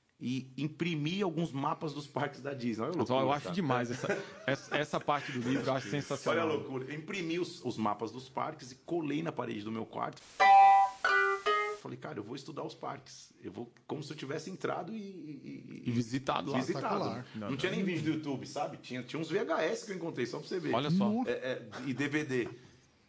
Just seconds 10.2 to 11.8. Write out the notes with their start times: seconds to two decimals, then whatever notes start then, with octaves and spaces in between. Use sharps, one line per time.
10.40 D5 G5 B5
11.05 G4 F6 F#6
11.46 G#4 D#5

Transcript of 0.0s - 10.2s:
e imprimir alguns mapas dos parques da Disney. Olha loucura, eu acho tá? demais essa, essa, essa, parte do livro, eu acho sensacional. Olha a loucura. Eu imprimi os, os, mapas dos parques e colei na parede do meu quarto.